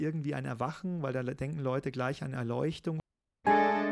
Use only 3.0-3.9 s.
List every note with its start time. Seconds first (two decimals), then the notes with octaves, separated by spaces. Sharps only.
3.47 G#3 A3 D4 A4 D#5 G#5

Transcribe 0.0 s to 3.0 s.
irgendwie ein Erwachen, weil da denken Leute gleich an Erleuchtung